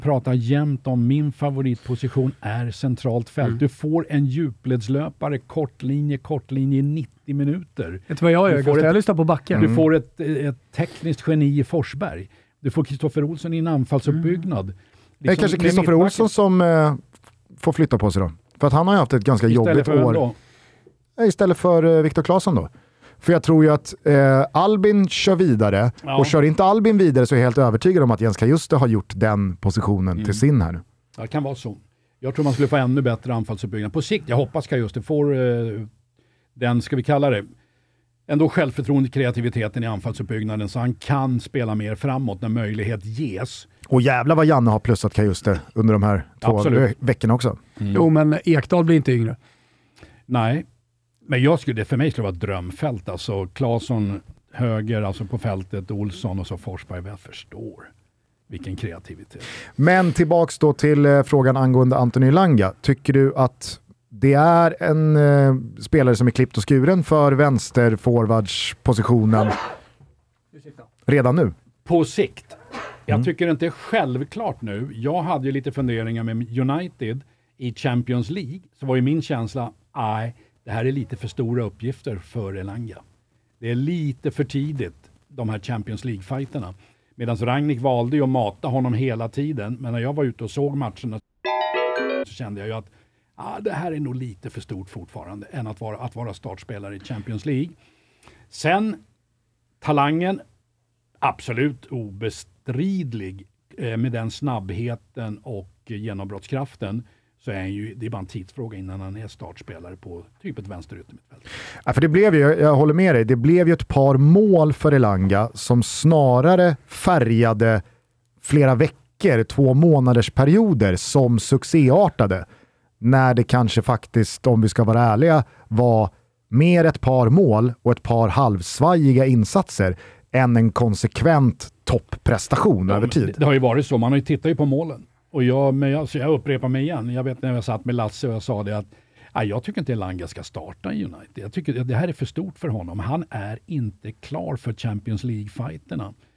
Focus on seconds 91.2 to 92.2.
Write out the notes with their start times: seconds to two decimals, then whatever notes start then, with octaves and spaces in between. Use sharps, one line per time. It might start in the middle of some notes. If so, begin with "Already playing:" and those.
91.45 F#4 D#5 G5 A5
91.61 F5
91.74 F#4 A4 B4 D#5
91.96 C4 G#4 G6
92.09 C#5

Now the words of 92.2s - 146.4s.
så kände jag ju att ah, det här är nog lite för stort fortfarande än att vara, att vara startspelare i Champions League. Sen talangen, absolut obestridlig eh, med den snabbheten och genombrottskraften så är han ju, det är bara en tidsfråga innan han är startspelare på typ ett vänsteryttermittfält. Ja, för det blev ju, jag håller med dig, det blev ju ett par mål för Elanga som snarare färgade flera veckor, två månaders perioder som succéartade. När det kanske faktiskt, om vi ska vara ärliga, var mer ett par mål och ett par halvsvajiga insatser än en konsekvent topprestation över men tid. Det, det har ju varit så, man har ju tittat ju på målen. Och jag, men jag, så jag upprepar mig igen, jag vet när jag satt med Lasse och jag sa det att nej, jag tycker inte Elanga ska starta i United. Jag tycker det här är för stort för honom. Han är inte klar för Champions League-fighterna.